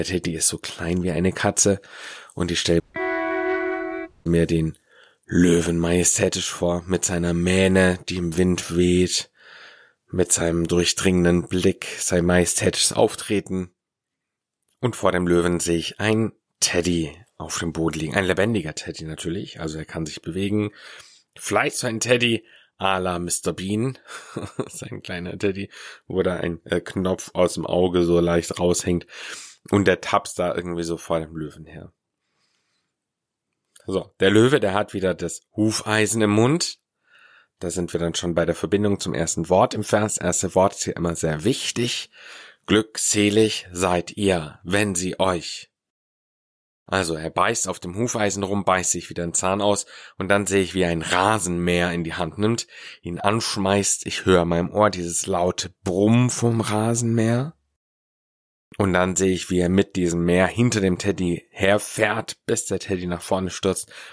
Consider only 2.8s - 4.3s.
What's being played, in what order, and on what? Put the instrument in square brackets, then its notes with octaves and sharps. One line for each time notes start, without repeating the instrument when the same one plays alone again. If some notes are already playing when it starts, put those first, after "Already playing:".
[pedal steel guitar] E4 [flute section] F#4